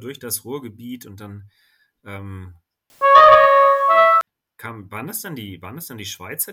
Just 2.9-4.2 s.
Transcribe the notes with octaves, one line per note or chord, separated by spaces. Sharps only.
C#5
D#5
C#5
E5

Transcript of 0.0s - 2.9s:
durch das Ruhrgebiet und dann ähm,